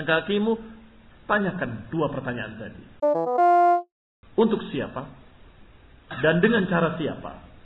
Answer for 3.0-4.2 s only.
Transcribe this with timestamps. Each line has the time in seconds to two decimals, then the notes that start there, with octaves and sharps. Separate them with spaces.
3.03 D4
3.14 E3
3.26 B3
3.38 F4